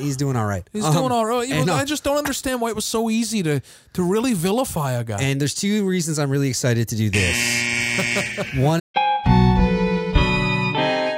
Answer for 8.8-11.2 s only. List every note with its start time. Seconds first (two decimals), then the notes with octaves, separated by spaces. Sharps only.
8.96 C5 G5 G#5
9.26 B1 F#3 F#4 A5
9.58 F3 A4 B4
10.15 B2 D3 F#3 D4 B5 D#6
10.75 C4 D#4 G4 A4 G#5